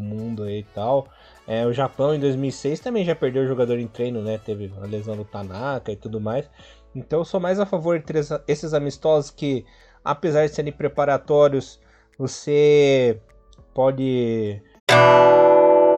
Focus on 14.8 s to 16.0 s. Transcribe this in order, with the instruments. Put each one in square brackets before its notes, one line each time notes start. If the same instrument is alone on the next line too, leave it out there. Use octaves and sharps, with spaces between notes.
[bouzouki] B2 E3 D4